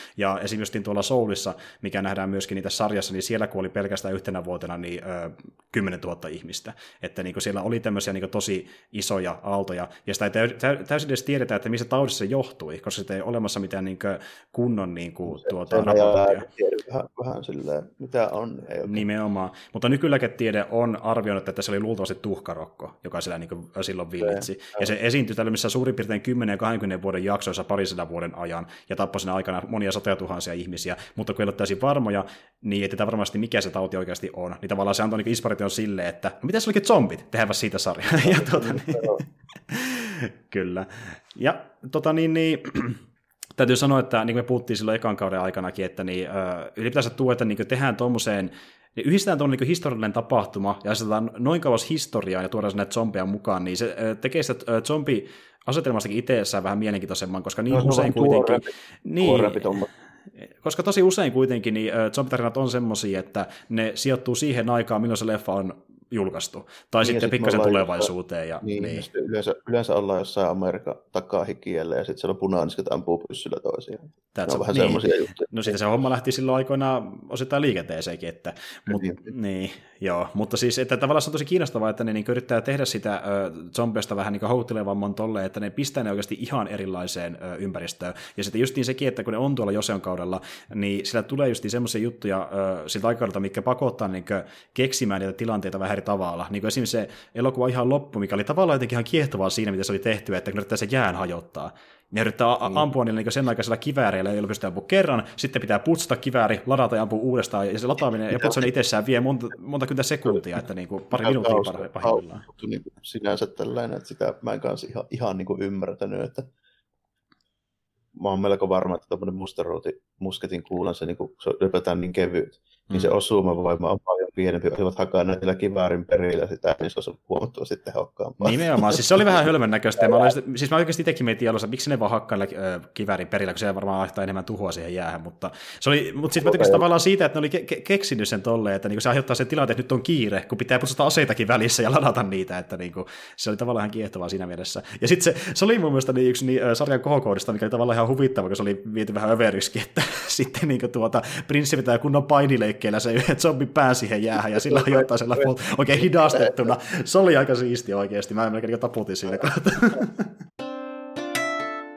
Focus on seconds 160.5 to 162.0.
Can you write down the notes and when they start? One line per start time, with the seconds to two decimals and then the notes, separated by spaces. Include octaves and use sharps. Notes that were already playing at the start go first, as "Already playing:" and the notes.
160.59 C4 D4
161.16 D4 F4 D6
161.35 E5
161.60 A4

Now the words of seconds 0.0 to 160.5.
Ja esimerkiksi tuolla Soulissa, mikä nähdään myöskin niitä sarjassa, niin siellä kuoli pelkästään yhtenä vuotena niin, ö, 10 000 ihmistä. Että niin siellä oli tämmöisiä niin tosi isoja aaltoja, ja sitä ei täysin edes tiedetä, että missä taudissa se johtui, koska sitä ei ole olemassa mitään niin kunnon niin kuin, tuota, se raporttia. Vähän, vähän silleen, mitä on. Ei Nimenomaan. Mutta nykylääketiede on arvioinut, että se oli luultavasti tuhkarokko Marokko, joka siellä niin silloin villitsi. Ja se esiintyi tällaisissa suurin piirtein 10 20 vuoden jaksoissa parisadan vuoden ajan, ja tappoi siinä aikana monia satoja tuhansia ihmisiä, mutta kun ei ole täysin varmoja, niin ei tiedä varmasti mikä se tauti oikeasti on. Niin tavallaan se antoi niin inspiraation silleen, että no, mitä se olikin zombit? Tehdäänpä siitä sarja. ja, tuota, niin, kyllä. Ja tota niin, niin täytyy sanoa, että niin kuin me puhuttiin silloin ekan kauden aikanakin, että niin, ylipäänsä tuo, että niin tehdään tuommoiseen niin yhdistetään tuon niin historiallinen tapahtuma ja asetetaan noin kauas historiaa ja tuodaan näitä zombeja mukaan, niin se tekee sitä zombi asetelmastakin itsessään vähän mielenkiintoisemman, koska niin no, usein kuitenkin... Tuoreempi, niin, tuoreempi koska tosi usein kuitenkin niin, zombitarinat on semmoisia, että ne sijoittuu siihen aikaan, milloin se leffa on julkaistu. Tai niin, sitten pikkasen tulevaisuuteen. Ja, niin, niin. Yleensä, yleensä ollaan jossain Amerikan takahikiellä ja sitten siellä on punaiset ampuu pyssyllä toisiaan. That's on vähän niin. semmoisia juttuja. No siitä se homma lähti silloin aikoinaan osittain liikenteeseenkin. Että, mut, niin. niin, joo. Mutta siis että tavallaan se on tosi kiinnostavaa, että ne niin yrittää tehdä sitä zombeista vähän niin houkuttelevamman tolle, että ne pistää ne oikeasti ihan erilaiseen äh, ympäristöön. Ja sitten justiin sekin, että kun ne on tuolla Joseon kaudella, niin sillä tulee justiin semmoisia juttuja äh, siltä aikaudelta, mikä pakottaa niin keksimään niitä tilanteita vähän eri tavalla. Niin kuin esimerkiksi se elokuva ihan loppu, mikä oli tavallaan jotenkin ihan kiehtovaa siinä, mitä se oli tehty, että kun yrittää se jään hajottaa. Ne yrittää mm. ampua niillä niin sen aikaisella kivääreillä, joilla pystyy ampua kerran, sitten pitää putsata kivääri, ladata ja ampua uudestaan, ja se lataaminen ja putsaminen itsessään vie monta, monta kymmentä sekuntia, että niin kuin pari minuuttia pahimmillaan. Niin sinänsä tällainen, että sitä mä en kanssa ihan, ihan niin kuin ymmärtänyt, että mä oon melko varma, että tuommoinen mustarouti musketin kuulan, se, niin kuin, se on niin kevyt. Niin se osumavoima on paljon pienempi. Olisivat hakanneet kiväärin perillä sitä, niin se olisi huomattavasti tehokkaampaa. Nimenomaan, siis se oli vähän hölmön näköistä. mä olin, siis mä oikeasti itsekin mietin alussa, miksi ne vaan hakkaa kiväärin perillä, kun se varmaan aiheuttaa enemmän tuhoa siihen jäähän. Mutta, se oli, mutta sitten mä tykkäsin tavallaan siitä, että ne oli ke- keksinyt sen tolleen, että niinku se aiheuttaa sen tilanteen, että nyt on kiire, kun pitää putsata aseitakin välissä ja ladata niitä, että niinku, se oli tavallaan ihan kiehtovaa siinä mielessä. Ja sitten se, se oli mun mielestä niin yksi niin, sarjan kohokohdista, mikä oli tavallaan ihan huvittava, kun se oli viety vähän överyski, että sitten niinku tuota, prinssi pitää kunnon painileikkeellä se yhden zombin pää siihen jäähän ja sillä ajoittaa siellä oikein hidastettuna. Se oli aika siisti oikeasti. Mä melkein taputin siinä